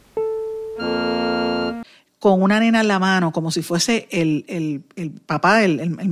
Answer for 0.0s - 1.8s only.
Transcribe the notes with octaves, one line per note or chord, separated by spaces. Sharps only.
A4
F2 A#3 F6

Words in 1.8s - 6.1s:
con una nena en la mano, como si fuese el, el, el papá del,